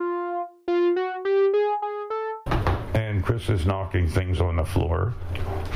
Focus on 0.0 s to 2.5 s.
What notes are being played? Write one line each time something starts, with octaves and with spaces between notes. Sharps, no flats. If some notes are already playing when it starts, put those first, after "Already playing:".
Already playing: F4
F4
F#4
G4
G#4
G#4
A4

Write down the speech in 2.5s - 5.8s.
and Chris is knocking things on the floor,